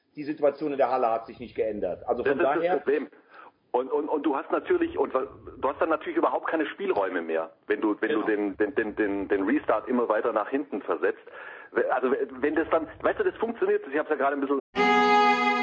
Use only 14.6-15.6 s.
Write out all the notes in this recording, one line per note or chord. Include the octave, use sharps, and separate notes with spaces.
B3 G#4